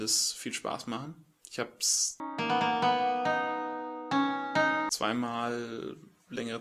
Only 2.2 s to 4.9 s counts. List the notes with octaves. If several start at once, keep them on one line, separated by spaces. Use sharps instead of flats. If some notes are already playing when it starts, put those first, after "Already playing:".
Already playing: C#4 D#4
A#3
B3
A#3
B3
D#4
C#4
D#4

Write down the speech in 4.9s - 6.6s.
zweimal längere